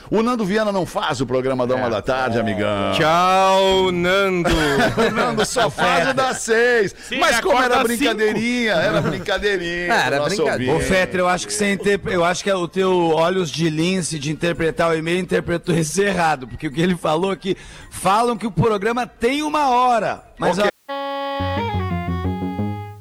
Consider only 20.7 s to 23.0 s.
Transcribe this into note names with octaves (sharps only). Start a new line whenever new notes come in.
C#4
F#2
G#2 A#4
G#4
F#2
F#4
F2 F4
F2 F#4
F#2 G#4
F#2
G#2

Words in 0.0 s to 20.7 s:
O Nando Viana não faz o programa da uma da tarde, amigão. Tchau, Nando. O Nando só faz o das seis. Sim, Mas como era brincadeirinha, era brincadeirinha. Ah, era brincadeira. Ô, Fetter, eu acho que você interpre... eu acho que é o teu olhos de lince de interpretar o e-mail interpretou isso errado, porque o que ele falou aqui, falam que o programa tem uma hora, mas Ok.